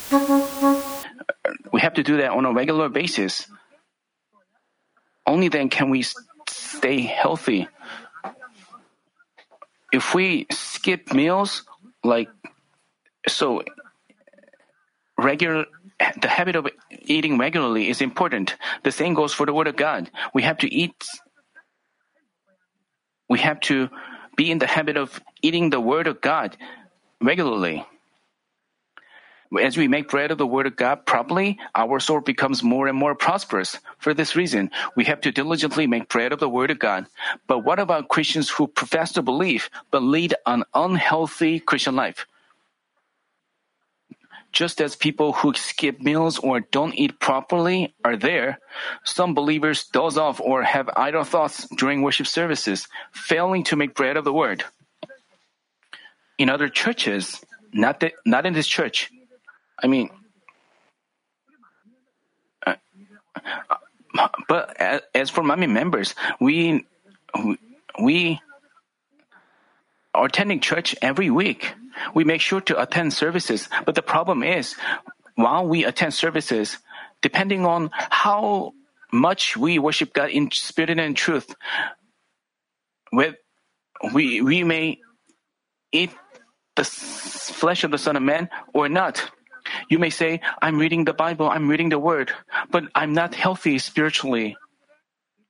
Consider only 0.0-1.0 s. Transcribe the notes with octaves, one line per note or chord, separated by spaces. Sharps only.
C#4
C#4
C#4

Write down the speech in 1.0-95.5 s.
we have to do that on a regular basis. Only then can we stay healthy. If we skip meals, like, so regular, the habit of eating regularly is important. The same goes for the Word of God. We have to eat, we have to be in the habit of eating the Word of God regularly. As we make bread of the Word of God properly, our soul becomes more and more prosperous. For this reason, we have to diligently make bread of the Word of God. But what about Christians who profess to believe but lead an unhealthy Christian life? Just as people who skip meals or don't eat properly are there, some believers doze off or have idle thoughts during worship services, failing to make bread of the word. In other churches, not that, not in this church. I mean, uh, but as for Manmin members, we we are attending church every week. We make sure to attend services, but the problem is, while we attend services, depending on how much we worship God in spirit and truth, we we may eat the flesh of the Son of Man or not. You may say, I'm reading the Bible, I'm reading the Word, but I'm not healthy spiritually.